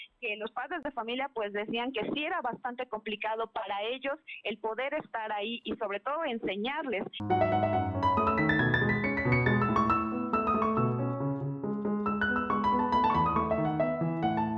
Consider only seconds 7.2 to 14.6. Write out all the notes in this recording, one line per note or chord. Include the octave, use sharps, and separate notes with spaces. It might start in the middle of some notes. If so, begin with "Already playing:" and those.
Already playing: G#2
F#3 F#5
E5
G#2 F#5
E5
F#2 F#5
C#4
B5
A3 D#6
E6
D#3 B6
A6
B2 G#6
A6
G#3
B6
C#4 C#7
B6
B2
C#7
G#3 A6
E6
A2
C#6
A2 E6
B3
A3 E6
D#6
A3
C#6
B2 E6
C#4
C#3
C#3
G#3
G#3
G#3 E6
F#6
B3
E6
G#3 C#6
B5
B3
A5
A3 B5
A5
C#6
E2 B5
D#6
A3 C#6
E5
D#3
F#5
B3 E5
E3
A2 F#5
A5